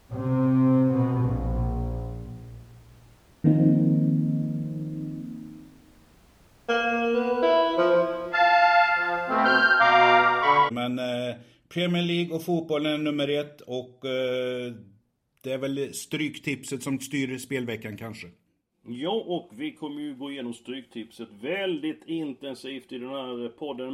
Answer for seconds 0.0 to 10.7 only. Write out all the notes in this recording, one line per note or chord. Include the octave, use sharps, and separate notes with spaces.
C3
B2
A#1
D#3 F3 A#3 C4 D#4
A#3
B3
E4
F3
F5 A5
F3
B2 A3 C4
F6 G6
B2 F5 A#5 D6
D3 B5 C#6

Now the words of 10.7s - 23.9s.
Men eh, Premier League och fotbollen är nummer ett och eh, det är väl stryktipset som styr spelveckan kanske. Ja, och vi kommer ju gå igenom Stryktipset väldigt intensivt i den här podden.